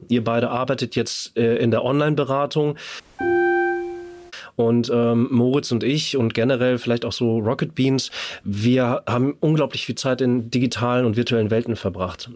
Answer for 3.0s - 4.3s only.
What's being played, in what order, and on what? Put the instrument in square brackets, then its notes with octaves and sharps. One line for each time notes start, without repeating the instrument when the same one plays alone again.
[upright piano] F4 [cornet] G5